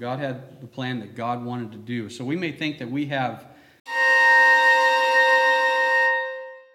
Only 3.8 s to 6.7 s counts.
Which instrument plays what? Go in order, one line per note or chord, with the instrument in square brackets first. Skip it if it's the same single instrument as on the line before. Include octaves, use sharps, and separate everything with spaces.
[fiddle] C5 A#5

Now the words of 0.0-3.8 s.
God had the plan that God wanted to do. So we may think that we have